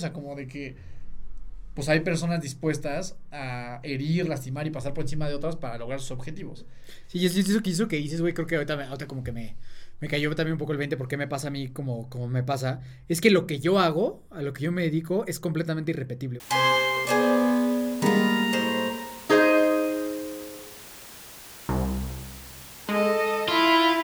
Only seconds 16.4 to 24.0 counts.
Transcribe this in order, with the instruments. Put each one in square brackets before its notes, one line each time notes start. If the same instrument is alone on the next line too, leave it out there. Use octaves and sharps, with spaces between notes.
[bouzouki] C3 G#5 [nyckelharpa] C5 C6
[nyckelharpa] B3 [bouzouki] G#4 C5 D5
[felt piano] G3 G#3 A#3 [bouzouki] B3 F4 [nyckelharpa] A#5
[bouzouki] A2 C5
[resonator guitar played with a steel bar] D#4 G#4 C5 C#5 D#5
[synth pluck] C2
[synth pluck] G#3 [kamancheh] A4 D#5
[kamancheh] E4 [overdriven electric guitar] F4